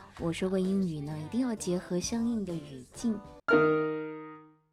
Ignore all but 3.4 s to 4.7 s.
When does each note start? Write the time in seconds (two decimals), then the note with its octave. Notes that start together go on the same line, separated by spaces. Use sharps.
3.48 D#3 A#4 F6